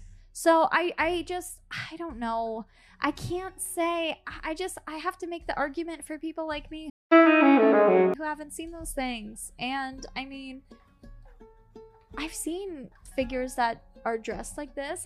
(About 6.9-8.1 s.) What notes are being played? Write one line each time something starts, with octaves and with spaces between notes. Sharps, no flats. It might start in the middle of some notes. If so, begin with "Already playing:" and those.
E4
D#4
C#4
A3
G#3
F#3